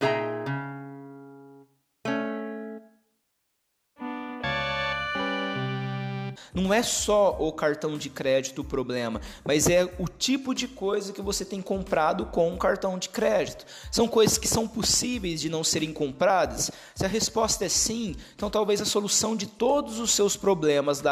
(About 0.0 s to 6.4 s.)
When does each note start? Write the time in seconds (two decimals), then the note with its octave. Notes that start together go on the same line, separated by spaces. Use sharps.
0.01 A#2 D#4 G#4 E5 G5 A#5
0.46 C#3
2.05 A3 C#4
3.99 B3 D4
4.44 C#2 C#5 D5 F5 A5 F#6 G#6
5.15 G3 C#4 B4
5.56 C3